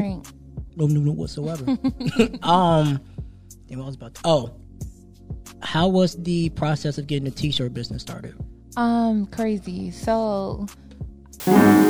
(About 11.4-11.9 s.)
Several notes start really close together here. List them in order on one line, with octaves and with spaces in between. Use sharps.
F#3 G#3 G#2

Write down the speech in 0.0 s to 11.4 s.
Right. No, no, no whatsoever. um, then what I was about to, oh, how was the process of getting the t-shirt business started? Um, crazy. So,